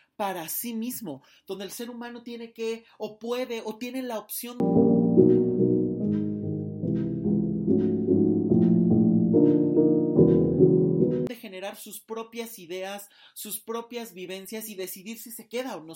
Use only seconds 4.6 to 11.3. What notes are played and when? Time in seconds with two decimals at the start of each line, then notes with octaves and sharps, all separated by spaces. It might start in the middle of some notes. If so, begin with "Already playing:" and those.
Already playing: A#1 A#2 G3 A#3 C#4
4.75 A#1 A#2 G3 A#3 C#4
5.16 B1 B2 F#3 A#3 D#4
5.58 B1 B2 F#3 A#3 D#4
6.00 G#2 D#3 G#3
6.42 G#2 D#3 G#3
6.83 C#2 C3 E3
7.24 C#2 C3 E3
7.66 G#2 F3 A3 C#4 F#4
8.08 G#2 F3 A3 C#4 F#4
8.50 A#1 A2 F3
8.90 A#1 A2 F3
9.33 D3 F3 A#3 D#4
9.74 D3 F3 A#3 D#4
10.16 E1 E2 C#3 F#3 A#3
10.57 E1 E2 C#3 F#3 A#3
10.99 D#3 F#3 B3 D#4